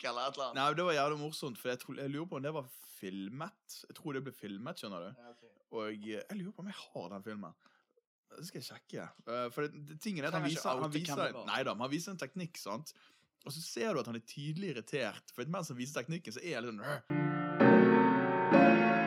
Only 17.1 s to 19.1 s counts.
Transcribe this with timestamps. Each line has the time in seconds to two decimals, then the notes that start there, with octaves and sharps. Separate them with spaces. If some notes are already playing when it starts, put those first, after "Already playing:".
Already playing: D3 F3
17.60 C3 D#3 F#3 A3 C#4
18.51 E3 A3 C#4 F4